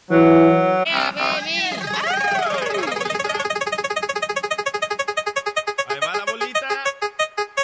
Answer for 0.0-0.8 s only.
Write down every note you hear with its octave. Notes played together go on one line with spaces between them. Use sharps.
E3 F#3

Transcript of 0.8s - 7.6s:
Yeah, ja, ja. baby. Ahí va la bolita.